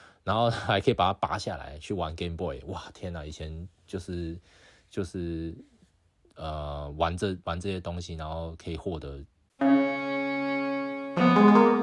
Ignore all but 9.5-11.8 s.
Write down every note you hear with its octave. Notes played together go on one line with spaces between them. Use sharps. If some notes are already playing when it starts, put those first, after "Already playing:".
C#3 C#4
F3 B3
G#3
G#3
A#3